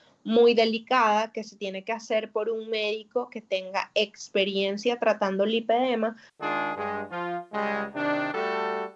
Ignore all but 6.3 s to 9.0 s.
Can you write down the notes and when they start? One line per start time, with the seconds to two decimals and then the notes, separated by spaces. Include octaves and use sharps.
6.40 D#3 G#3 D4 F4 G#4
6.75 G2 G#3
7.11 F3 F4
7.52 C#2 G3 G#3
7.94 C3 D#3 D4
8.33 G3 A3 F#4 A4